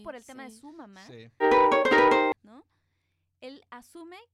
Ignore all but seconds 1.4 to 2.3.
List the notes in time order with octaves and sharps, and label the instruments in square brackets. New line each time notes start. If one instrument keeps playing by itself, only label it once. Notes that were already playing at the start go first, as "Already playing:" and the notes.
Already playing: [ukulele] D#4 G4 A#4
B4
C#5
C5
D#4 G4 A#4
B4
C5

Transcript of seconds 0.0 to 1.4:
por el tema de su mamá, Sí.